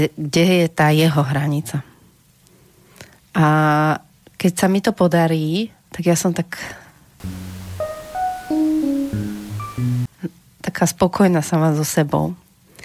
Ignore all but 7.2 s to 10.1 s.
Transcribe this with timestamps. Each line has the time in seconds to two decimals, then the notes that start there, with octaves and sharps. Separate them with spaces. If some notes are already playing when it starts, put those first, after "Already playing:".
7.24 F#2
7.80 D#5
8.15 F#5
8.50 D#4
8.82 C#4
9.13 G#2
9.60 D6
9.78 B2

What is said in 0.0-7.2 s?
kde je tá jeho hranica. A keď sa mi to podarí, tak ja som tak